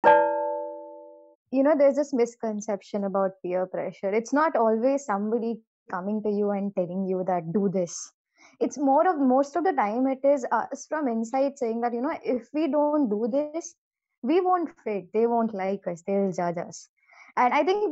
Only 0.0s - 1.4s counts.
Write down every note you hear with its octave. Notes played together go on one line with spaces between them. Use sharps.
E4 B4 D5 A5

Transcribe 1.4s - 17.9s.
you know, there's this misconception about peer pressure. It's not always somebody coming to you and telling you that do this. It's more of most of the time it is us from inside saying that you know if we don't do this we won't fit. They won't like us. They'll judge us. And i think